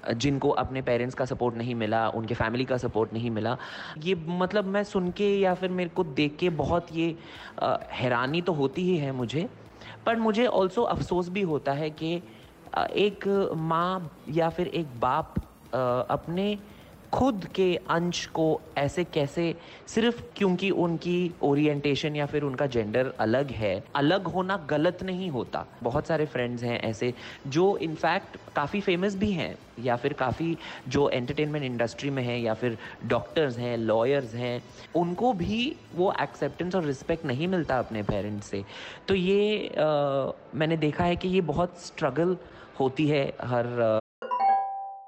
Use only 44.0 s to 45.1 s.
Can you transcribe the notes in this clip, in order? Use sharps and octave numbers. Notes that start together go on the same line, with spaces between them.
C5
B5
G5
D5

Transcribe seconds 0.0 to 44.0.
जिनको अपने पेरेंट्स का सपोर्ट नहीं मिला उनके फैमिली का सपोर्ट नहीं मिला। ये मतलब मैं सुन के या फिर मेरे को देख के बहुत ये अ, हैरानी तो होती ही है मुझे। पर मुझे ऑल्सो अफसोस भी होता है कि एक माँ या फिर एक बाप आ, अपने खुद के अंश को ऐसे कैसे सिर्फ़ क्योंकि उनकी ओरिएंटेशन या फिर उनका जेंडर अलग है अलग होना गलत नहीं होता। बहुत सारे फ्रेंड्स हैं ऐसे जो इनफैक्ट काफ़ी फ़ेमस भी हैं या फिर काफ़ी जो एंटरटेनमेंट इंडस्ट्री में हैं या फिर डॉक्टर्स हैं लॉयर्स हैं उनको भी वो एक्सेप्टेंस और रिस्पेक्ट नहीं मिलता अपने पेरेंट्स से। तो ये आ, मैंने देखा है कि ये बहुत स्ट्रगल होती है हर